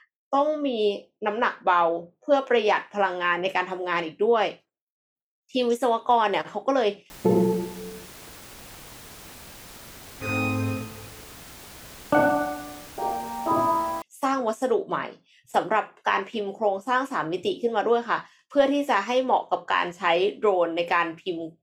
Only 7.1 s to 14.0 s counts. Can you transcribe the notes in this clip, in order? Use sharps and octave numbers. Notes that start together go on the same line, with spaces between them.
B2 F3 F#3 F4 A4
G#2 A3 C4 D#6
D4 F#5
A#3 G5
E4 D#6